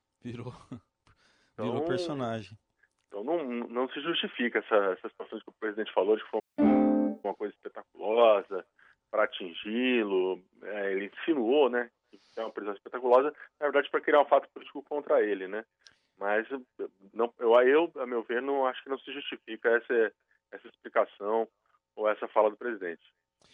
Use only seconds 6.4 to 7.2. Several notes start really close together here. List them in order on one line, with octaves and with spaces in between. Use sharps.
D4 A3 G4 C4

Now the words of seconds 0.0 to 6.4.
Virou, então, virou personagem. Então não, não se justifica essa, essa situação que o presidente falou de que foi